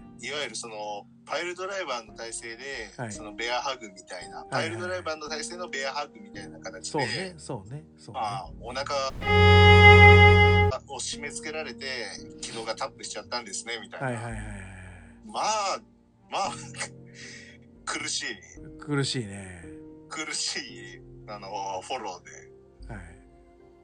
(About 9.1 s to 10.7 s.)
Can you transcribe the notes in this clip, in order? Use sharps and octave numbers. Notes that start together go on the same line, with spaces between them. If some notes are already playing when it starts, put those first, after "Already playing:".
F#2 G#4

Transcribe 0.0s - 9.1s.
いいわゆるそのパイルドライバーの体勢で、はい、そのベアハグみたいな、パイルドライバーの体勢のベアハグみたいな形で、そうね、そうね、そう、ね、まあ、お腹